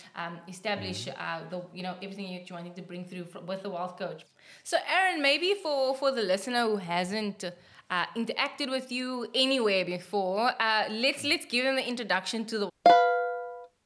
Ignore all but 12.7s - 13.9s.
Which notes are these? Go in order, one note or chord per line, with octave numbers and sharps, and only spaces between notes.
B4 F5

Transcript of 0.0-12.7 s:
um, establish. Mm. Uh, the you know everything that you're wanting to bring through with the Wealth Coach. So, Aron, maybe for for the listener who hasn't uh, interacted with you anywhere before, uh, let's let's give them the introduction to the